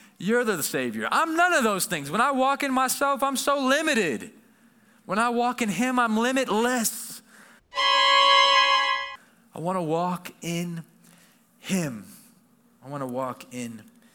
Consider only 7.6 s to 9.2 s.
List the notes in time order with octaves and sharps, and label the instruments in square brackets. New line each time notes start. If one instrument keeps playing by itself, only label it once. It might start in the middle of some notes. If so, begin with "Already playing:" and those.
[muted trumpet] C#5 [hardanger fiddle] G#5 B5 [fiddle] C6